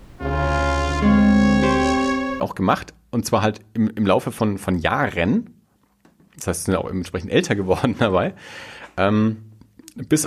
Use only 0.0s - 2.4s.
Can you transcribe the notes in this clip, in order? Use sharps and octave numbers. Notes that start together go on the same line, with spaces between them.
D2 C#3 F4
G#3 C4 C#5
G4 C5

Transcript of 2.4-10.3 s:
auch gemacht. Und zwar halt im, im Laufe von, von Jahren. Das heißt, sie sind auch entsprechend älter geworden dabei. Ähm, bis